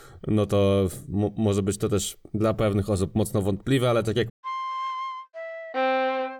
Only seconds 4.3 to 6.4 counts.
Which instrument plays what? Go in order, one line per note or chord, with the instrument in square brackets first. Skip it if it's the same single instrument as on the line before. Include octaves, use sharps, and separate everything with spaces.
[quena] C6
E5
[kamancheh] C4 [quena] C5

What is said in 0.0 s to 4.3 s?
no to mo- może być to też dla pewnych osób mocno wątpliwe, ale tak jak